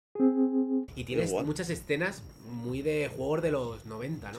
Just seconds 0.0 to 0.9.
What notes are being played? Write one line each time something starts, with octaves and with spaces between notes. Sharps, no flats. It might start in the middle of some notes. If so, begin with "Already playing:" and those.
C4 G#4